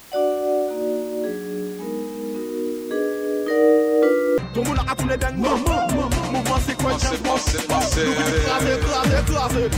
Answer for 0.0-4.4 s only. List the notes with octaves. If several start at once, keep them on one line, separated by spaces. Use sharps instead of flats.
D4 F#4 D5 F#5
A#3 D#4 F#4 D5
F#3 D4 G#4
G#3 B3 D#4 A#4
B3 D#4 F#4 A#4
D4 G#4 B4 D#5
D#4 A#4 D5 F#5
D4 F4 B4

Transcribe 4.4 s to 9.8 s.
Tout le monde a tourné dingue. Mouvement séquentiel. Nous venons craser, craser, craser.